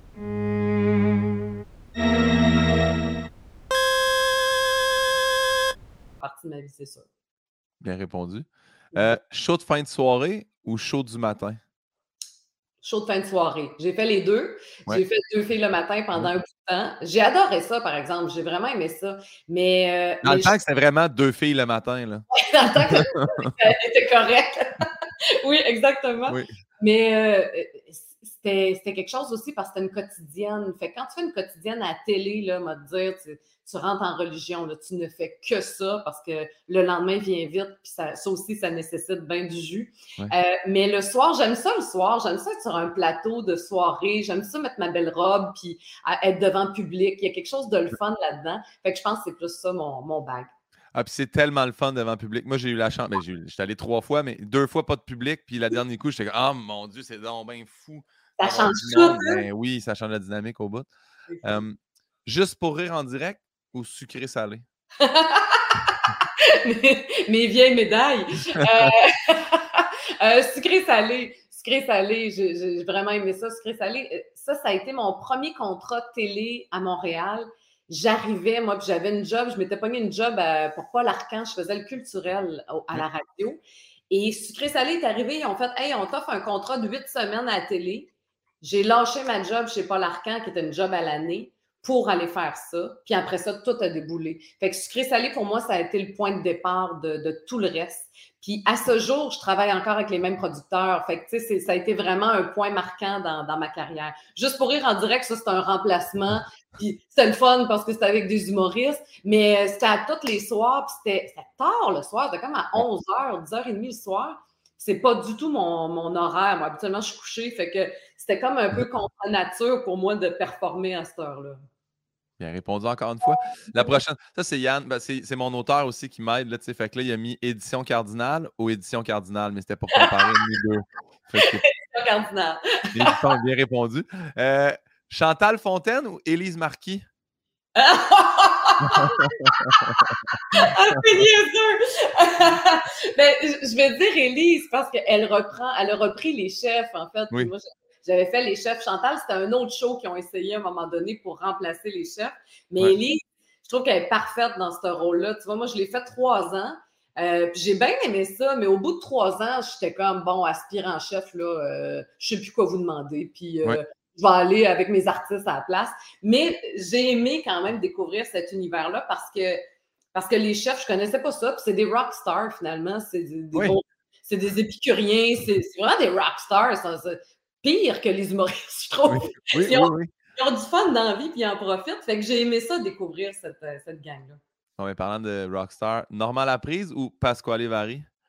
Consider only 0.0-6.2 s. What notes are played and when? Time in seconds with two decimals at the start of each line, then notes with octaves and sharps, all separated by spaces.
0.18 G#2 G#3
1.93 E2 A#3 E5 A#6
3.71 C5 G#6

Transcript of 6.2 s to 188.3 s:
partie de ma vie, c'est sûr. Bien répondu. Euh, chaud de fin de soirée ou chaud du matin? Chaud de fin de soirée. J'ai fait les deux. J'ai fait deux filles le matin pendant un bout de temps. J'ai adoré ça, par exemple. J'ai vraiment aimé ça. Mais, euh, Dans le temps que c'était vraiment deux filles le matin. Là. Dans le temps que c'était correct. oui, exactement. Mais euh, c'était quelque chose aussi parce que c'était une quotidienne. Fait quand tu fais une quotidienne à la télé, là, m'a dire, tu, tu, rentres en religion, là, tu ne fais que ça parce que le lendemain vient vite, puis ça, ça aussi, ça nécessite bien du jus. Euh, mais le soir, j'aime ça le soir, j'aime ça être sur un plateau de soirée, j'aime ça mettre ma belle robe, puis être devant le public. Il y a quelque chose de le fun là-dedans. Fait que je pense que c'est plus ça mon, mon bag. Ah, puis c'est tellement le fun devant le public. Moi, j'ai eu la chance. Ben, j'étais allé trois fois, mais deux fois pas de public. Puis la dernière coup, j'étais comme, ah mon Dieu, c'est donc bien fou. Ça change tout. Hein? Ben, oui, ça change la dynamique au bout. juste pour rire en direct ou sucré-salé? mes, vieilles médailles. Euh, euh, sucré-salé. Sucré-salé, j'ai vraiment aimé ça, sucré-salé. Euh, ça, ça a été mon premier contrat télé à Montréal j'arrivais, moi, puis j'avais une job, je m'étais mis une job pour Paul Arcan, je faisais le culturel à la radio. Et Sucré Salé est arrivé, ils ont fait Hey, on t'offre un contrat de huit semaines à la télé. J'ai lâché ma job chez Paul Arcan, qui était une job à l'année, pour aller faire ça. Puis après ça, tout a déboulé. Fait que Sucré Salé, pour moi, ça a été le point de départ de, tout le reste. Puis à ce jour, je travaille encore avec les mêmes producteurs. Fait que, tu sais, ça a été vraiment un point marquant dans, ma carrière. Juste pour rire en direct, ça, c'est un remplacement. Puis c'était le fun parce que c'était avec des humoristes. Mais c'était à tous les soirs. Puis c'était tard le soir. C'était comme à 11h, 10h30 le soir. C'est pas du tout mon, mon horaire. Moi, habituellement, je suis couchée. Fait que c'était comme un peu contre nature pour moi de performer à cette heure-là. Bien répondu encore une fois. La prochaine, ça c'est Yann, ben, c'est mon auteur aussi qui m'aide. Là, fait que là, il a mis édition cardinale ou édition cardinale, mais c'était pour comparer les deux. édition cardinale. bien répondu. Euh, Chantal Fontaine ou Élise Marquis? ah, c'est ben, je vais dire Élise parce qu'elle reprend, elle a repris les chefs, en fait. Oui. J'avais fait les chefs. Chantal, c'était un autre show qui ont essayé à un moment donné pour remplacer les chefs. Mais Ellie, je trouve qu'elle est parfaite dans ce rôle-là. Tu vois, moi, je l'ai fait trois ans. Euh, j'ai bien aimé ça, mais au bout de trois ans, j'étais comme bon, aspirant chef, là, euh, je sais plus quoi vous demander. Puis euh, je vais aller avec mes artistes à la place. Mais j'ai aimé quand même découvrir cet univers-là parce que, parce que les chefs, je connaissais pas ça. Puis c'est des rock stars finalement. C'est des, c'est des épicuriens. C'est vraiment des rock stars. Pire que les humoristes, je trouve. ils, ont, du fun dans la vie puis ils en profitent. Fait que j'ai aimé ça découvrir cette, euh, cette gang-là. On est parlant de rockstar, Normal prise ou Pasquale Vary?